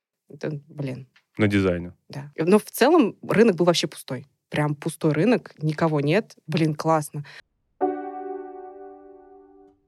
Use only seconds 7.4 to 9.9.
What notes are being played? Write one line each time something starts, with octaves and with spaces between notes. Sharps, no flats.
D4 F#4 G4 F#5